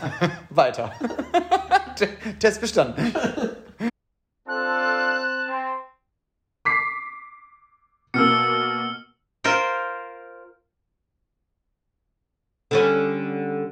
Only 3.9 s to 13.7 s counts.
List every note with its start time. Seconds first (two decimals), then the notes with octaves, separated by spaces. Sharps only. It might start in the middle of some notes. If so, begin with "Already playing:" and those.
4.48 C4 D4 F4 A4 A5 F#6
5.47 C4
6.65 D6 B6 C7
8.14 B2 A#3 E6 F6 C#7
9.44 F4 A#4 C5 G5
12.71 D3 G3 C#4 A4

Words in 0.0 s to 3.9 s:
Weiter. Test bestanden.